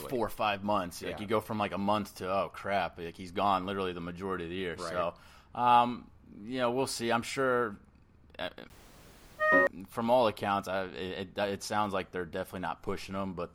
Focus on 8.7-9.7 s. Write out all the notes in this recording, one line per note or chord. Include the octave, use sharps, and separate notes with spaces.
D#5
B3 C#4 F#4